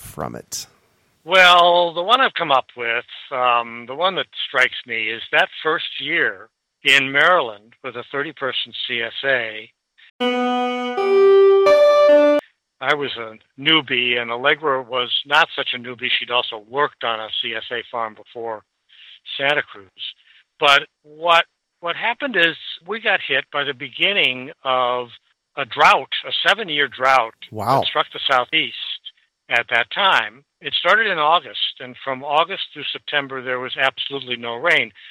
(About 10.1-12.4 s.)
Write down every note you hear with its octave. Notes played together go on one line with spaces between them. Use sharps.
B3
G4
D5
D4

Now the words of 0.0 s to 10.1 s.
from it. Well, the one I've come up with, um, the one that strikes me is that first year in Maryland with a 30 person CSA.